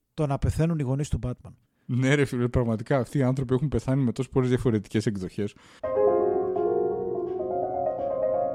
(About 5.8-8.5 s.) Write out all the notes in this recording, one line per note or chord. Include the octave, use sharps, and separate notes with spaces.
C5 D#5
G#4 C5
F4 G#4
F#4
F#4
F#4
F4 G#4
F#4 A#4
F#4 A#4
F4 G#4
F4
F#4
C5 D#5
C#5 F5
D#5 F#5
C#5 F5
C5 D#5
C#5 F5
C5 D#5
C5 D#5
C#5 F5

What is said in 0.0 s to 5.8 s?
το να πεθαίνουν οι γονείς του Batman. Ναι, ρε φίλε, πραγματικά αυτοί οι άνθρωποι έχουν πεθάνει με τόσες πολλές διαφορετικές εκδοχές.